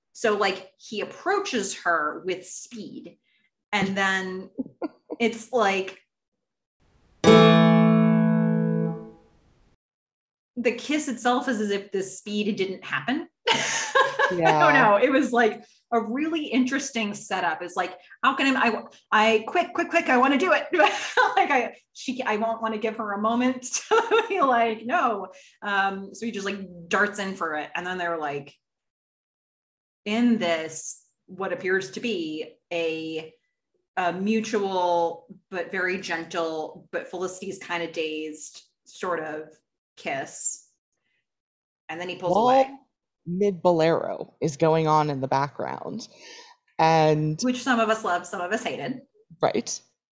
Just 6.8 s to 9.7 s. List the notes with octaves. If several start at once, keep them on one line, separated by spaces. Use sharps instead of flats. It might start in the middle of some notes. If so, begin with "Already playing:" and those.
E3 A3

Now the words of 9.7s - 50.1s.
the kiss itself is as if the speed didn't happen. Yeah. I don't know. It was like a really interesting setup. Is like how can I I, I quick quick quick I want to do it. Like I she I won't want to give her a moment to be like no. Um so he just like darts in for it. And then they're like in this what appears to be a a mutual but very gentle but Felicity's kind of dazed sort of kiss. And then he pulls well, away mid bolero is going on in the background. And which some of us loved, some of us hated. Right.